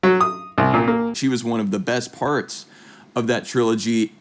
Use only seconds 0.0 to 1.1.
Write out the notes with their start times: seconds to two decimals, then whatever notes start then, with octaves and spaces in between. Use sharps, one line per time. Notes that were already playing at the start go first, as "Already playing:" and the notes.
0.03 F#3
0.21 D#6
0.58 C2
0.74 A#2
0.88 A#3